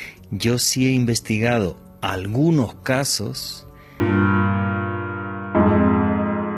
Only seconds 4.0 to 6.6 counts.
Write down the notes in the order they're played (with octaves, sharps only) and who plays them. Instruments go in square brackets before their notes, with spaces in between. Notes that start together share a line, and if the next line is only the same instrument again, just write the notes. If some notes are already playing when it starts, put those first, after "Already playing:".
Already playing: [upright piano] G2 A#2
F2 G#2